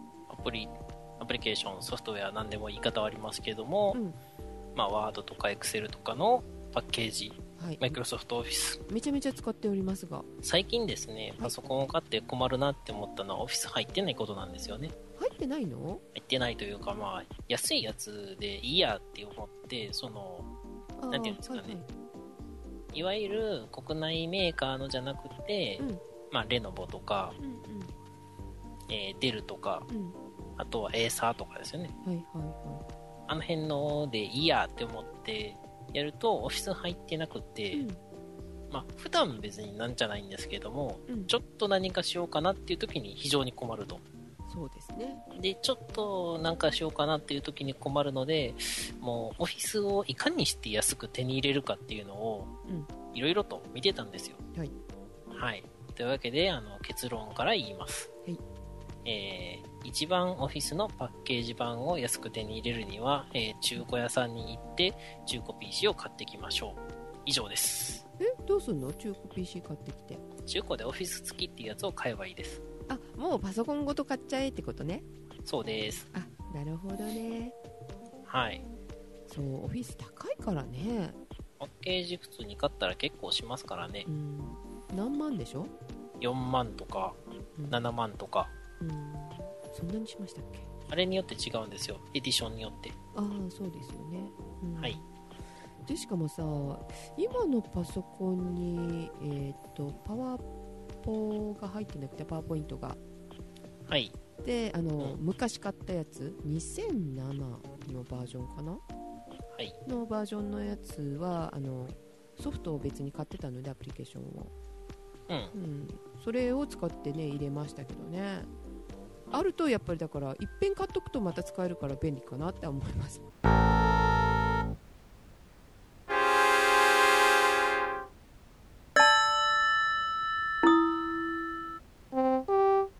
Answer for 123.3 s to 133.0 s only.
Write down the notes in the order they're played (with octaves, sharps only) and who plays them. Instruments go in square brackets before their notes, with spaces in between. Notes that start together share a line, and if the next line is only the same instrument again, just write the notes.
[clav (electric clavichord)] A1 [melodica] A4 A#4
[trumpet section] C#4 F4 G4 G#4 C5
[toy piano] D5 A5 [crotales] E6 A6
[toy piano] E4 D#6
[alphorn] C4
G4